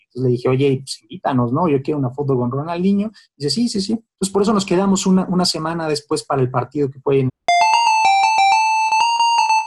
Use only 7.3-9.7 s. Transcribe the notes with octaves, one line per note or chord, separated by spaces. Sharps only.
F5
A5
A#5
A5
G5
A5
G5
A5
A5
A#5
A#5
A5
A5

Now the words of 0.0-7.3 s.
Entonces le dije, oye, pues invítanos, ¿no? Yo quiero una foto con Ronaldinho. dice, sí, sí, sí. Entonces por eso nos quedamos una, una semana después para el partido que fue en